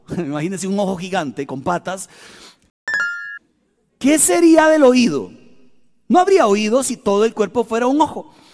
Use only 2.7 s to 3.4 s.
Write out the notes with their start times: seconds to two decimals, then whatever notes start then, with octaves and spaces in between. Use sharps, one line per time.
2.88 A6
2.94 G#6
3.00 F6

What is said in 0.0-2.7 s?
imagínense un ojo gigante con patas,